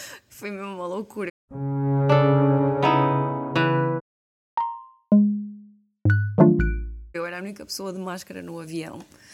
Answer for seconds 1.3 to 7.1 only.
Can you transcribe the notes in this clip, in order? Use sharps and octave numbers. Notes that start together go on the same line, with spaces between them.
C#3
D4 A4
B3 D#4 E4
E3 B4
A#5 C6
G#3
G#2 F#6
D#3 F3 F#3 A3 D4 F4
A1 F#6 D7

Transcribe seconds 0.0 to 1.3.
foi mesmo uma loucura.